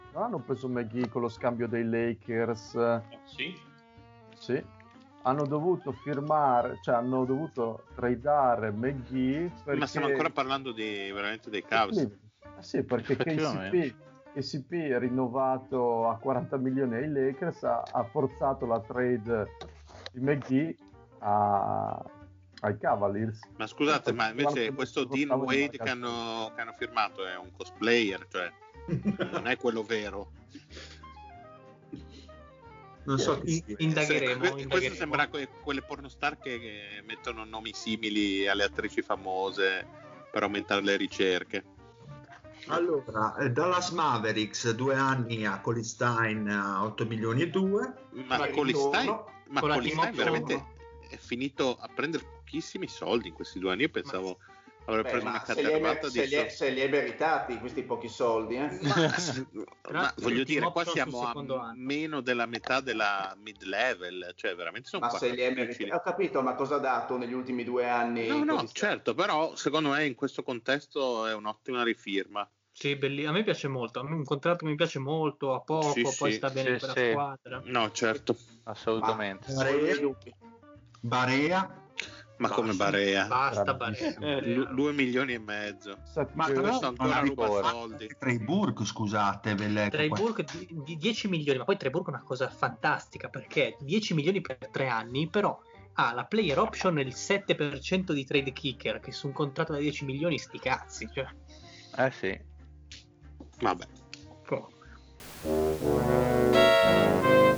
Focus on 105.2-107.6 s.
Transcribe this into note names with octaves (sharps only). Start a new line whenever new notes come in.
D#2
D2 B2
A#4 C#5 E5
G#1 F#2
G#1 D#2 C3 C5